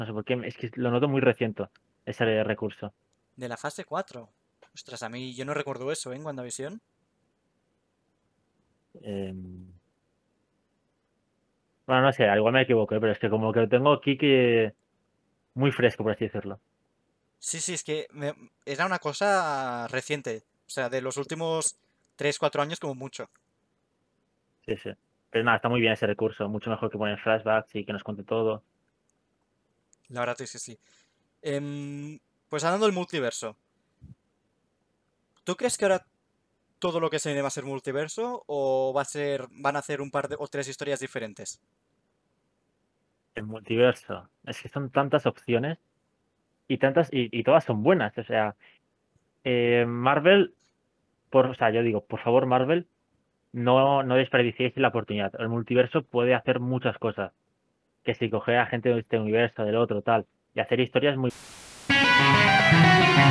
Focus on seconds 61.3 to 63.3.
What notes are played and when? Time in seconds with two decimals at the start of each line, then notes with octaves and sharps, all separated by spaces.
61.90 C#4
62.04 B4
62.19 C#3
62.34 G#3
62.48 G5
62.60 E5
62.72 E3
62.84 F#4
63.01 F4
63.16 C#3